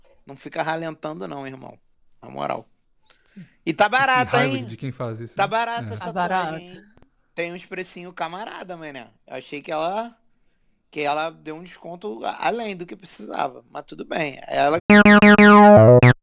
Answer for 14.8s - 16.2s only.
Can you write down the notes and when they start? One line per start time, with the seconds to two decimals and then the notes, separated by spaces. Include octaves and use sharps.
14.90 G#3
15.05 G#3
15.22 G#3
15.38 G#3
15.77 A2
15.87 B2
16.03 B2